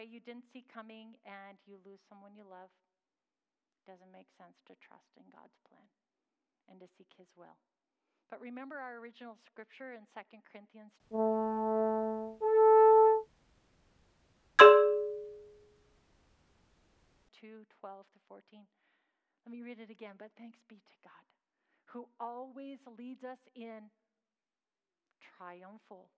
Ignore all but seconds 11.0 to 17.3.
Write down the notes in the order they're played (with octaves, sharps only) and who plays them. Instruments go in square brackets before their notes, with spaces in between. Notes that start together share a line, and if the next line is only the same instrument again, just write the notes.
[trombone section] A3
A4
[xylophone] G#4 D5 C6 E6 G#6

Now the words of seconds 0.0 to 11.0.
you didn't see coming and you lose someone you love It doesn't make sense to trust in God's plan and to seek his will. But remember our original scripture in 2 Corinthians